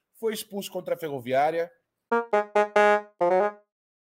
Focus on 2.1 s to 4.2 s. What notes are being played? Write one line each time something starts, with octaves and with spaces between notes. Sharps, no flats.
A#3
G#3
G#3
G#3
F3
F#3
G#3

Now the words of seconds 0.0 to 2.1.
Foi expulso contra a Ferroviária